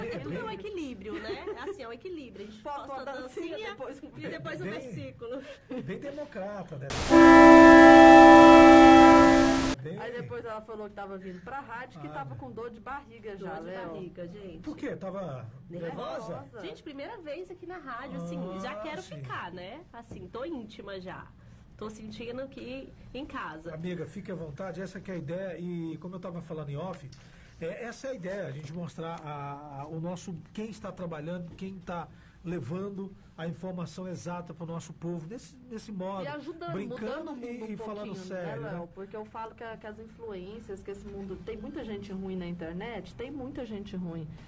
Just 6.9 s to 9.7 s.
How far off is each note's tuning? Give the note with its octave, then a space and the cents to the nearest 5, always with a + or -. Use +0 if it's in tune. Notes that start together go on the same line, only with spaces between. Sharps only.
C4 +35 E4 +0 D5 +0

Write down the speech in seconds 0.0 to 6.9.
tudo bem- é um equilíbrio, né? Assim, é um equilíbrio. A gente Posta posta uma a dancinha dancinha, depois um e depois o Bem- versículo. Bem democrata, né?